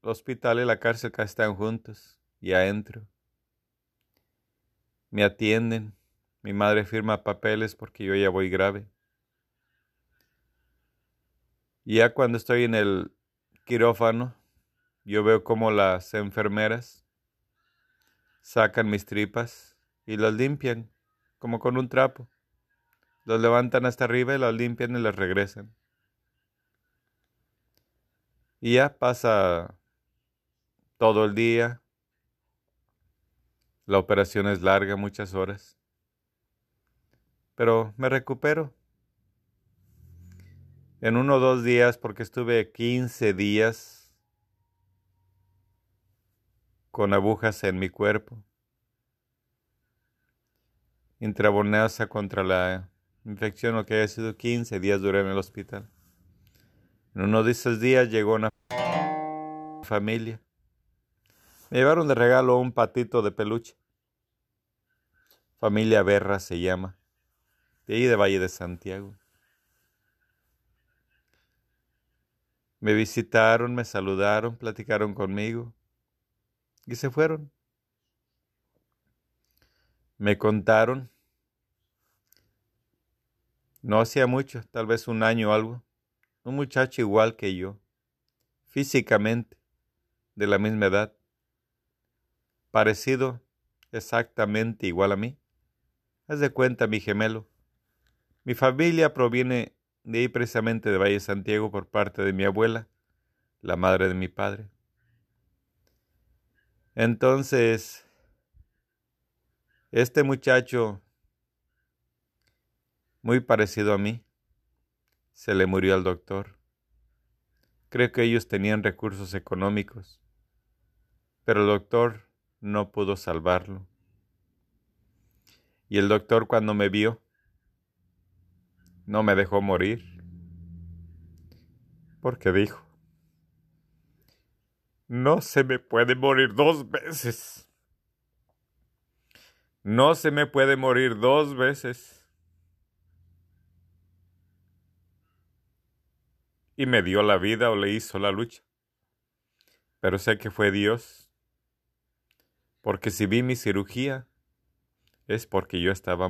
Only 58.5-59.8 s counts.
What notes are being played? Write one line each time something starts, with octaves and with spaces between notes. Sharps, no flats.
B2
G3
F3
D#3